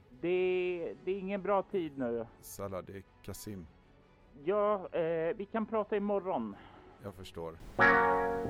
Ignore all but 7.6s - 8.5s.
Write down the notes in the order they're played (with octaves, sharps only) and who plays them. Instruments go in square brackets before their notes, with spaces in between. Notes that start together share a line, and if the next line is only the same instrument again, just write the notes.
[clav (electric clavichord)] F#3 A#3 C#4 A#4 C#5